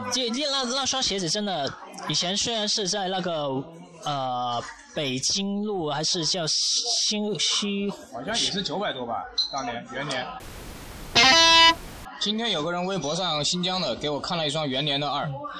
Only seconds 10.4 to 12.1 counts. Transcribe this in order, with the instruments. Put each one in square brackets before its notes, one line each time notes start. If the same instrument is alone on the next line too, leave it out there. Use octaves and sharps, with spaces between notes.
[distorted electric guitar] A#3
C4
E4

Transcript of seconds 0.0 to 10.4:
这这那那双鞋子真的，以前虽然是在那个呃北京路还是叫新西好像也是九百多吧，当年元年。